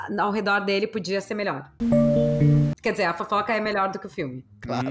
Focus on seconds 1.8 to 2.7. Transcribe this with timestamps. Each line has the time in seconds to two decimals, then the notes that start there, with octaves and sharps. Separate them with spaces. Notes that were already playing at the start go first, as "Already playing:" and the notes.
Already playing: A#3
1.92 D3 D5
2.16 A#3
2.41 D3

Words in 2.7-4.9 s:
Quer dizer, a fofoca é melhor do que o filme. Claro.